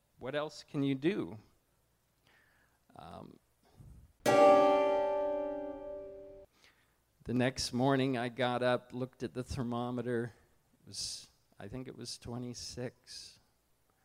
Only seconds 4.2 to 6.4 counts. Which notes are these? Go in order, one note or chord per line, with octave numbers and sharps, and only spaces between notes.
C#4 D4 G4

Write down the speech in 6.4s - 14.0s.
the next morning, I got up, looked at the thermometer. It was, I think it was 26,